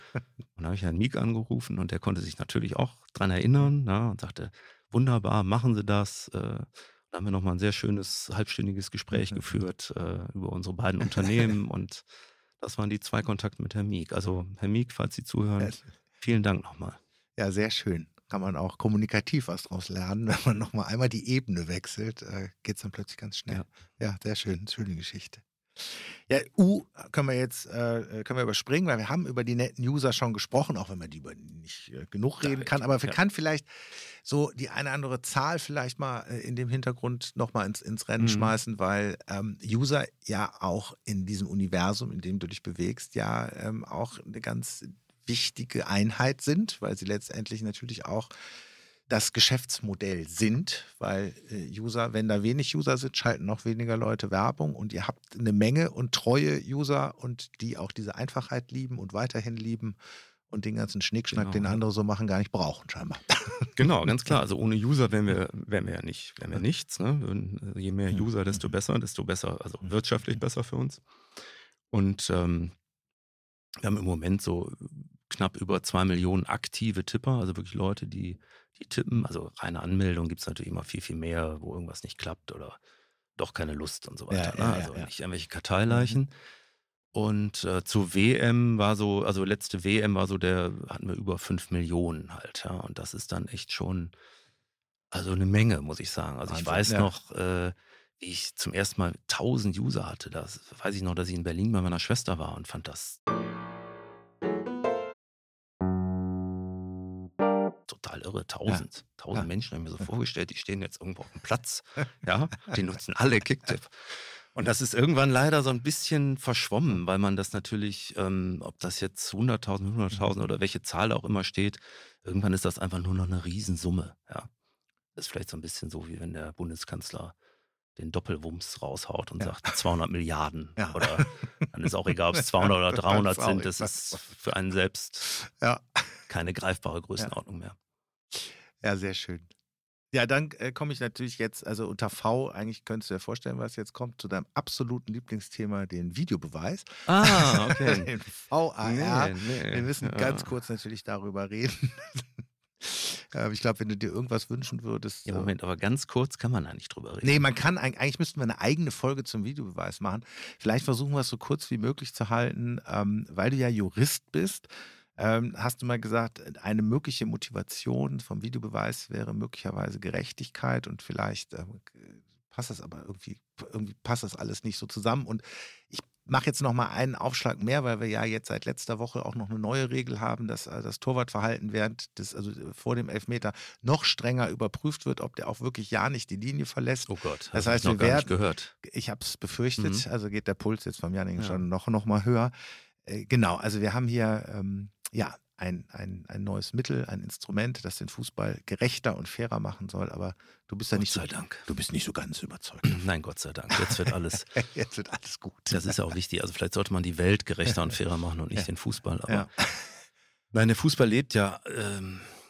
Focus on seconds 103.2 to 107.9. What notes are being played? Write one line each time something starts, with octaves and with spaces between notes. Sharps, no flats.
A#1 A2 D6
E3 F#3 G#3 A3
B3
A4 A#4 C5 E5 F5
F#2
G3 D4 G4 A#4 D5 F5